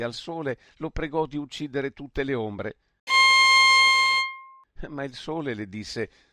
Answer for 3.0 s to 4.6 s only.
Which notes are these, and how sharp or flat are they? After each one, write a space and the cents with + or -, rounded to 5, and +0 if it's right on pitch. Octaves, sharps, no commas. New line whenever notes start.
C6 +25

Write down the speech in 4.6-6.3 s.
Ma il sole le disse